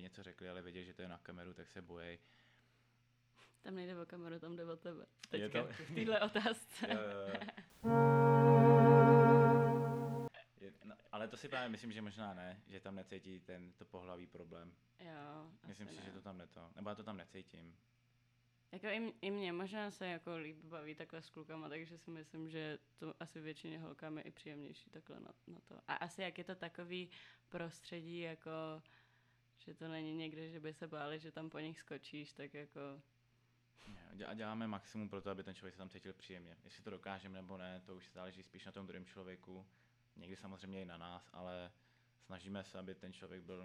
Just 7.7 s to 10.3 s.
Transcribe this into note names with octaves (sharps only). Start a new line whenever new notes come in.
C#3 A#3